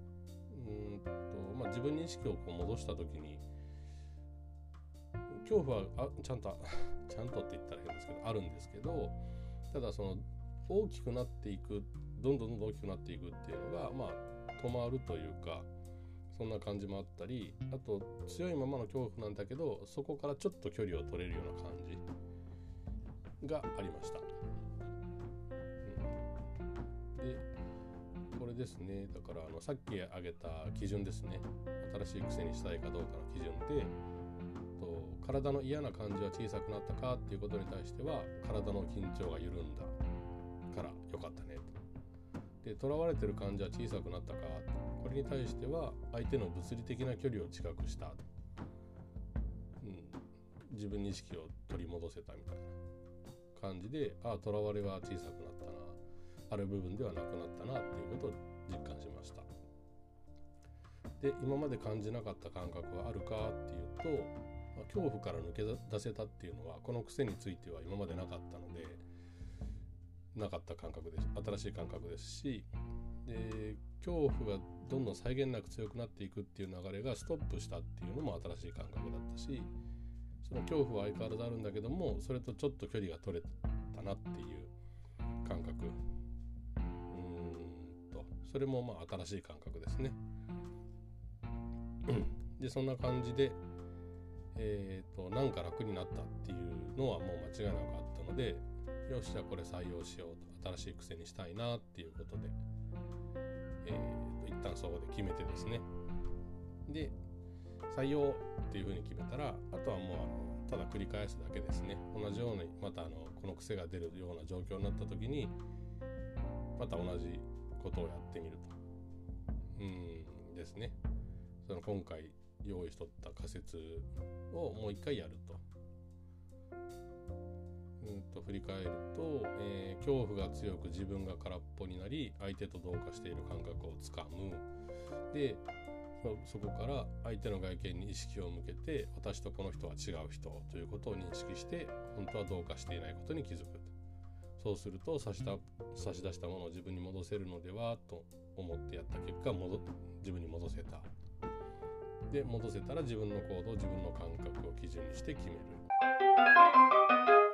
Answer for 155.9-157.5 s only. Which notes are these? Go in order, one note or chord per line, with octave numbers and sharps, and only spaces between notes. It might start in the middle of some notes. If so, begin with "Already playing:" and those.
Already playing: G5
C4
G4
B3 F5
G#5
D4 F4 C6
B5
C4 C6
D#4 G4 D6
B3 D#5
F4 G#4